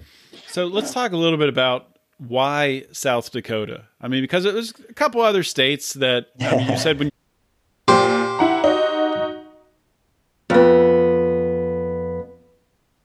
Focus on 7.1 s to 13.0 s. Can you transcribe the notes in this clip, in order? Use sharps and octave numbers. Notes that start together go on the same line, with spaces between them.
A#2 G4 C5
E4 F#5 A#5
D#4 F#4
F2 B3